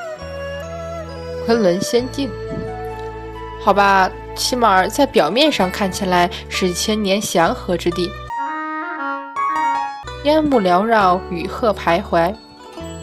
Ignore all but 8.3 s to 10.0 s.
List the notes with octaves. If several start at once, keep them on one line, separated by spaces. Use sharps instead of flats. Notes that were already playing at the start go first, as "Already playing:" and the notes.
Already playing: A#5
C#4
D#4
F4
D#4
C#4
G#4 C#6
D#4
A#5
C#4
G#5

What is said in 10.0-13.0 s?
烟雾缭绕，雨鹤徘徊。